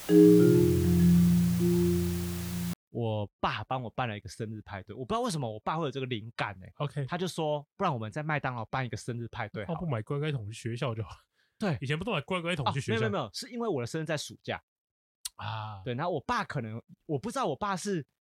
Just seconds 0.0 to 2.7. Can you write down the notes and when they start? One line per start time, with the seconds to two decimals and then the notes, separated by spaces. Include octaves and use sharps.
0.09 F3 D#4 G#4
0.23 A#2
0.39 C3 F4
0.55 F2
0.70 F2
0.84 F3
1.00 F3
1.15 A#2
1.30 F3
1.45 A#2
1.60 F3 F4
1.75 F2
1.90 F3
2.06 F2
2.20 F3
2.36 A#2
2.51 F3